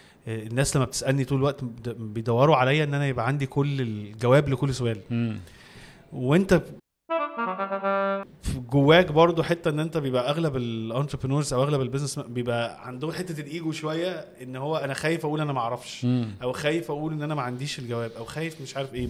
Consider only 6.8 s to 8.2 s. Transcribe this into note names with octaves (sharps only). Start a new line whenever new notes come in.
E4
D4
A#3
F#3
G3
G3
G3